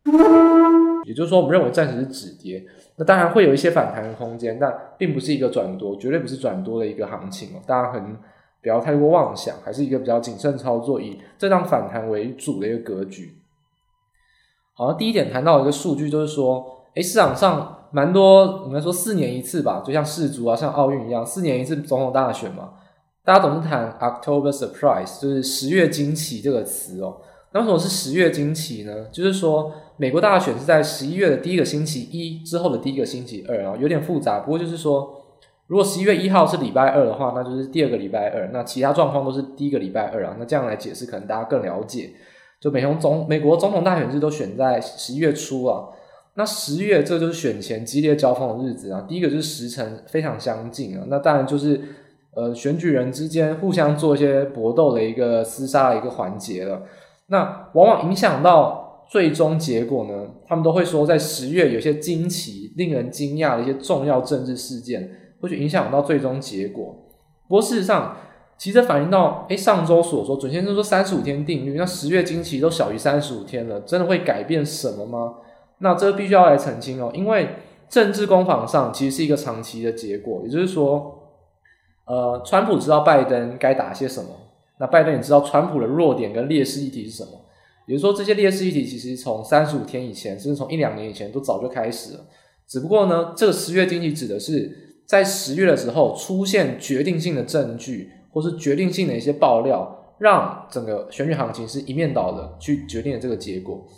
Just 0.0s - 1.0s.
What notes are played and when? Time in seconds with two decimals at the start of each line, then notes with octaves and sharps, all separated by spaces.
0.06 D4
0.12 D#4
0.18 E4
0.24 A4
0.30 E4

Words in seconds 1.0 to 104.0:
也就是说，我们认为暂时是止跌，那当然会有一些反弹的空间，但并不是一个转多，绝对不是转多的一个行情哦，大家很。不要太过妄想，还是一个比较谨慎操作，以震荡反弹为主的一个格局。好，第一点谈到一个数据，就是说，诶，市场上蛮多，我们说四年一次吧，就像世足啊，像奥运一样，四年一次总统大选嘛，大家总是谈 October surprise，就是十月惊奇这个词哦。那为什么是十月惊奇呢？就是说，美国大选是在十一月的第一个星期一之后的第一个星期二啊，有点复杂，不过就是说。如果十一月一号是礼拜二的话，那就是第二个礼拜二。那其他状况都是第一个礼拜二啊。那这样来解释，可能大家更了解。就美国总美国总统大选日都选在十一月初啊。那十月这就是选前激烈交锋的日子啊。第一个就是时程非常相近啊。那当然就是呃选举人之间互相做一些搏斗的一个厮杀的一个环节了。那往往影响到最终结果呢，他们都会说在十月有些惊奇、令人惊讶的一些重要政治事件。或去影响到最终结果。不过事实上，其实反映到，诶，上周所说，准先生说三十五天定律，那十月惊奇都小于三十五天了，真的会改变什么吗？那这必须要来澄清哦，因为政治攻防上其实是一个长期的结果，也就是说，呃，川普知道拜登该打些什么，那拜登也知道川普的弱点跟劣势议题是什么，也就是说，这些劣势议题其实从三十五天以前，甚至从一两年以前都早就开始了，只不过呢，这个十月惊奇指的是。在十月的时候出现决定性的证据，或是决定性的一些爆料，让整个选举行情是一面倒的去决定了这个结果。